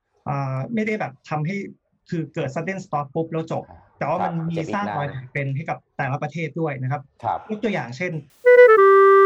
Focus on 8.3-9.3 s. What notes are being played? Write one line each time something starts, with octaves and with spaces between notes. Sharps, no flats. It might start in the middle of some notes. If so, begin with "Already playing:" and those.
B4
B4
A4
G4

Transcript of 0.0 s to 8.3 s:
อ่าไม่ได้แบบทำให้ คือเกิด sudden stop ปุ๊บแล้วจบ แต่ว่ามันมีเจ็บอีกนานสร้างรอยแผลเป็นให้กับแต่ละประเทศด้วยนะครับครับยกตัวอย่างเช่น